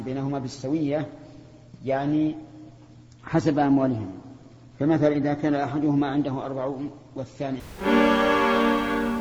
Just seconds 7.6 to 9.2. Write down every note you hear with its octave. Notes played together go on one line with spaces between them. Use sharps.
G3 A#3 D4 C#5